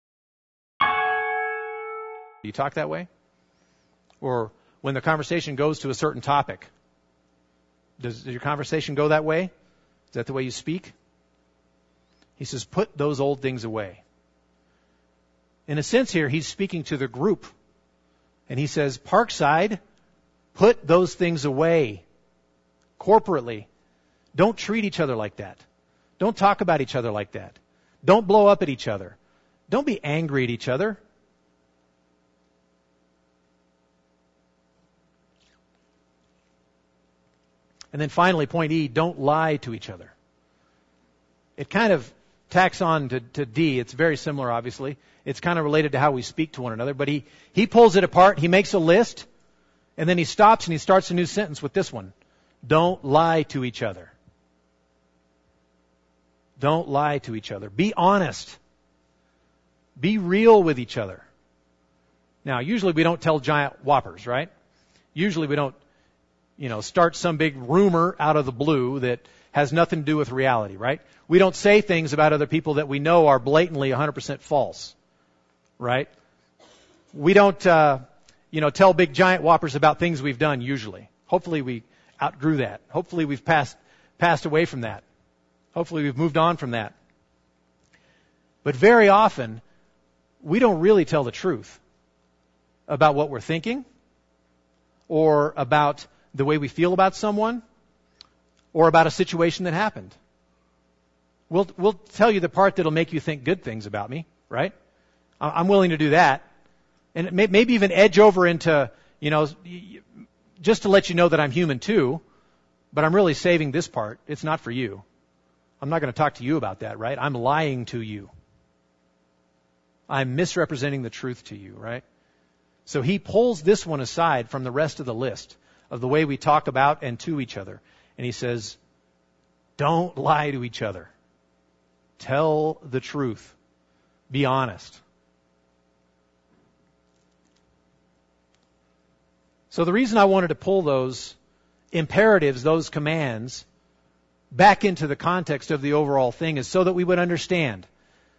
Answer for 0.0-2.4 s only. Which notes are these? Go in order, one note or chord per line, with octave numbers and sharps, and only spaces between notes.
A4 F#5 G#5 C#6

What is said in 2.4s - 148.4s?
do you talk that way? Or when the conversation goes to a certain topic, does, does your conversation go that way? Is that the way you speak? He says, put those old things away. In a sense here, he's speaking to the group. And he says, Parkside, put those things away corporately. Don't treat each other like that. Don't talk about each other like that. Don't blow up at each other. Don't be angry at each other. And then finally, point E, don't lie to each other. It kind of tacks on to, to D. It's very similar, obviously. It's kind of related to how we speak to one another, but he, he pulls it apart. He makes a list, and then he stops and he starts a new sentence with this one. Don't lie to each other. Don't lie to each other. Be honest. Be real with each other. Now, usually we don't tell giant whoppers, right? Usually we don't you know, start some big rumor out of the blue that has nothing to do with reality, right? We don't say things about other people that we know are blatantly 100% false, right? We don't, uh, you know, tell big giant whoppers about things we've done usually. Hopefully we outgrew that. Hopefully we've passed, passed away from that. Hopefully we've moved on from that. But very often, we don't really tell the truth about what we're thinking or about the way we feel about someone or about a situation that happened. We'll, we'll tell you the part that'll make you think good things about me, right? I'm willing to do that. And maybe even edge over into, you know, just to let you know that I'm human too, but I'm really saving this part. It's not for you. I'm not going to talk to you about that, right? I'm lying to you. I'm misrepresenting the truth to you, right? So he pulls this one aside from the rest of the list of the way we talk about and to each other. And he says, don't lie to each other. Tell the truth. Be honest. So the reason I wanted to pull those imperatives, those commands, back into the context of the overall thing is so that we would understand.